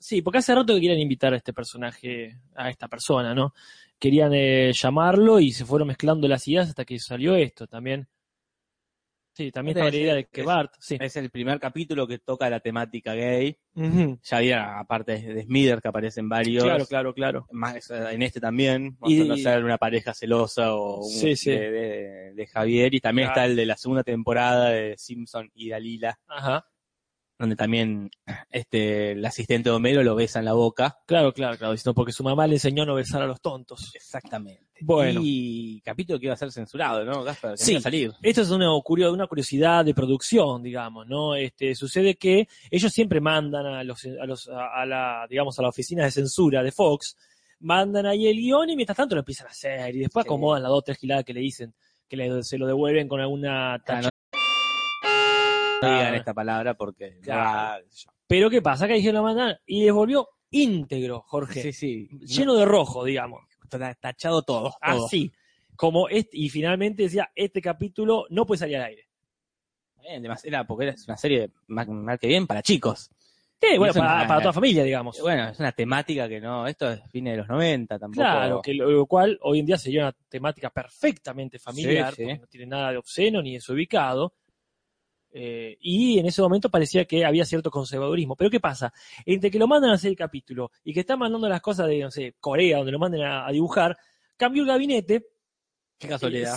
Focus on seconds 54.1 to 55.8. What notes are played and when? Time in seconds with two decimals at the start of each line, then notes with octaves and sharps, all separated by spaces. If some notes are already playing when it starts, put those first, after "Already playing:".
54.34 D6 F7
55.03 G#4 F6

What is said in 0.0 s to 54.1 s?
Sí, porque hace rato que querían invitar a este personaje, a esta persona, ¿no? Querían eh, llamarlo y se fueron mezclando las ideas hasta que salió esto también. Sí, también Este estaba la idea de que es- Bart, sí. Es el primer capítulo que toca la temática gay. Ujú. Ya había, aparte de, de Smither, que aparecen varios. Claro, claro, claro. Más en este también, Y- mostrando ser una pareja celosa o un- Sí, sí. De, de- de Javier. Y también Claro. está el de la segunda temporada de Simpson y Dalila, Ajá. Donde también este el asistente de Homero lo besa en la boca. Claro, claro, claro. Diciendo porque su mamá le enseñó a no besar a los tontos. Exactamente. Bueno. Y capítulo que iba a ser censurado, ¿no, Gaspar? Que no Sí. iba a salir. Esto es una, curio- una curiosidad de producción, digamos, ¿no? Este, sucede que ellos siempre mandan a los, a los, a, la, digamos, a la oficina de censura de Fox, mandan ahí el guion y mientras tanto lo empiezan a hacer y después Sí. acomodan las dos tres giladas que le dicen, que le- se lo devuelven con alguna Ah, tacha.